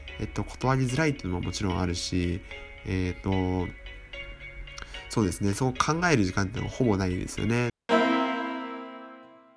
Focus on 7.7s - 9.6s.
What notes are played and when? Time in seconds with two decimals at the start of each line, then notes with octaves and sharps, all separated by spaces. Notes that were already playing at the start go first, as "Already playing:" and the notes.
7.89 A#3 C4 E4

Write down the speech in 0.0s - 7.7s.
えっと、断りづらいっていうのももちろんあるし、えっと、そうですね、そう考える時間っていうのはほぼないですよね。